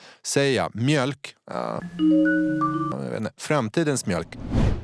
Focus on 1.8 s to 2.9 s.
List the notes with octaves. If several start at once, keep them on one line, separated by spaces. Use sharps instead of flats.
F3
D#4
C#5
F#6
D3
D6
E4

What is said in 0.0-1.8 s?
Säger jag mjölk,